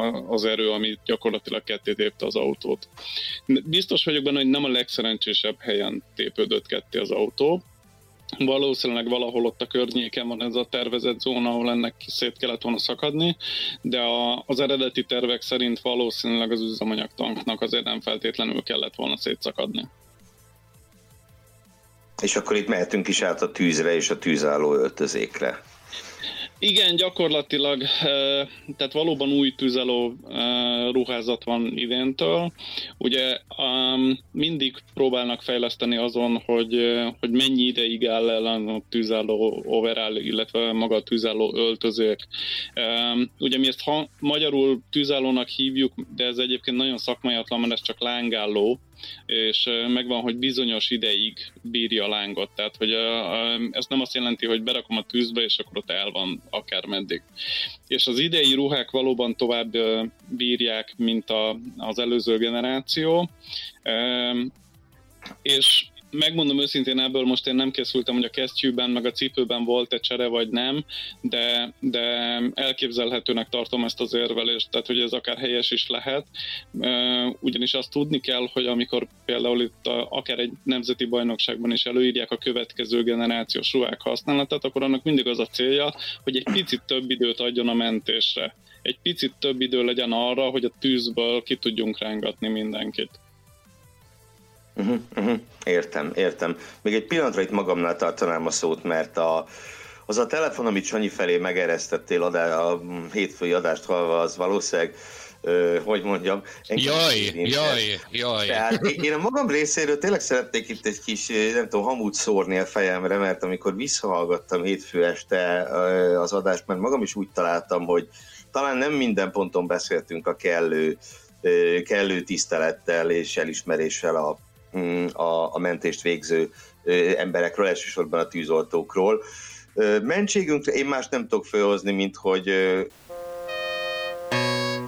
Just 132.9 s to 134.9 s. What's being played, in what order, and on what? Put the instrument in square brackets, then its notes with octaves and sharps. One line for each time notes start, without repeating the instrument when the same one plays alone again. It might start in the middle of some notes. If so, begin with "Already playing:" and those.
[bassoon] F3
[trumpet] D#5
[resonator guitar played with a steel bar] B2 [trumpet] C#5